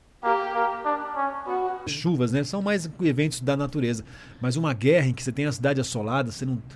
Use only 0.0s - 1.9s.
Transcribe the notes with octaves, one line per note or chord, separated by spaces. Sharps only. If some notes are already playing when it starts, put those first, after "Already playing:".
A#3 G4
A#3
D4
C#4
B3 F#4